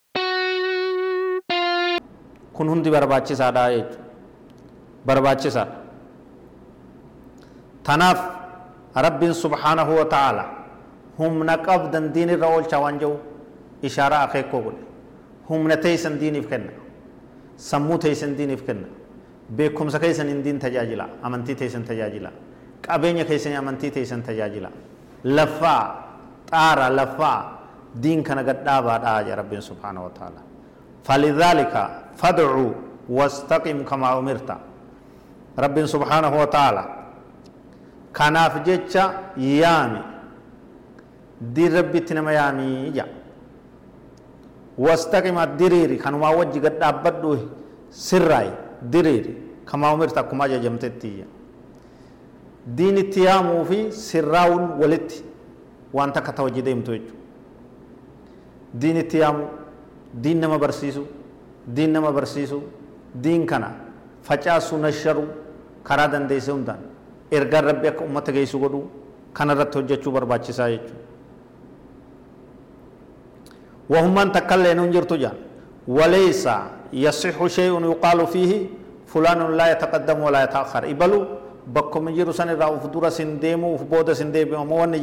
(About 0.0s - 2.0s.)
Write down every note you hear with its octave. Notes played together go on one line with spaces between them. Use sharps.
F#4
F4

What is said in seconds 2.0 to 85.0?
kun hundi barbaachisaadha jechuudha barbaachisaadha tanaaf rabbiin subhaanahu wa ta'ala humna qabdan diin irra oolchaa waan jiru ishaaraa akeekoo godhe humna teessan diiniif kenna sammuu teessan diiniif kenna beekumsa keessan hin diin tajaajila amantii teessan tajaajila qabeenya keessan amantii teessan tajaajila لفا طار لفا دين كان قد دابا يا رب سبحانه وتعالى فلذلك فادعوا واستقم كما أمرت رب سبحانه وتعالى كناف جيتشا يامي دي ربي تنما يامي جا واستقم الدريري كان ما وجه قد دابدو سراي دريري كما أمرت كما جمتتي diin itti yaamuu fi sirraa'uun walitti waan takka ta'u hojii deemtu jechuudha. Diin itti yaamu, diin nama barsiisu, diin nama barsiisu, diin kana facaasuu nasharu karaa dandeessee hundaan ergaan rabbi akka uummata geessu godhu kanarratti hojjechuu barbaachisaa jechuudha. وهم تكلين انجرت جان وليس يصح شيء يقال فيه فلان لا يتقدم ولا يتأخر إبلو bakkuma jiru san irraa uf dura sin deemu uf booda sin deebi'u ammoo wanni